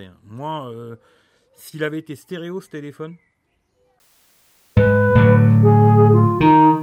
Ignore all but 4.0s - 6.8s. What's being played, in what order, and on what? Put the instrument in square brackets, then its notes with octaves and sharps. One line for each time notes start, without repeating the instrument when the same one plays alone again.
[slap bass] G#2 [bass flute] B4
[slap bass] A2 D3 F#3
[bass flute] G#4
F4
[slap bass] D#3 [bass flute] D#4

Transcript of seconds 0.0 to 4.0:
Hein. Moi, s'il avait été stéréo ce téléphone,